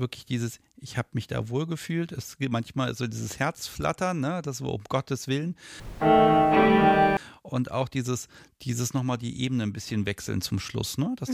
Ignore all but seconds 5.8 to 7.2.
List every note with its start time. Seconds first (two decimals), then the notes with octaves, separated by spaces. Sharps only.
6.01 D#3 A3
6.28 D#3
6.52 G3 A3
6.78 D#3